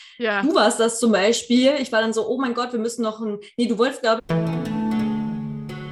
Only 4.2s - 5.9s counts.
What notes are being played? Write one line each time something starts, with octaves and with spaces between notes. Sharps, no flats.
E3 A3
C#4
B3
C#3
D3 A3
F#3
G#3
E3
D3
F#3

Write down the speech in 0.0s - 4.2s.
Ja. Du warst das zum Beispiel. Ich war dann so, oh mein Gott, wir müssen noch ein, nee, du wolltest, glaube